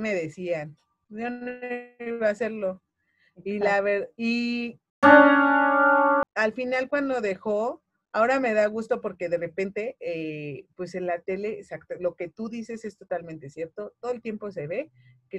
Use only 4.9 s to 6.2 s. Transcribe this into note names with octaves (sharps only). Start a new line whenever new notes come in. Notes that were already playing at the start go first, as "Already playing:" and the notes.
C#4 D4